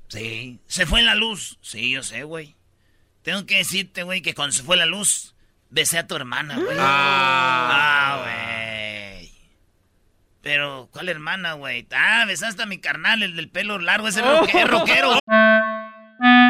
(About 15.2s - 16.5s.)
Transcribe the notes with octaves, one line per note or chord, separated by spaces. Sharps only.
A3
B3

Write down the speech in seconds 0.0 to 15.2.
Sí. ¿Se fue la luz? Sí, yo sé, güey. Tengo que decirte, güey, que cuando se fue la luz, besé a tu hermana, güey. Ah, güey. Pero, ¿cuál hermana, güey? Ah, besaste a mi carnal, el del pelo largo, ese roque- es rockero, güey.